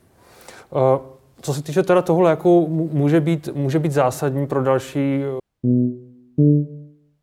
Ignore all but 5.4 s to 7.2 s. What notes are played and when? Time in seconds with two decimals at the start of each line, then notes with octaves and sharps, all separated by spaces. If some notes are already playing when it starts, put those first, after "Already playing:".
5.63 B2
6.38 D3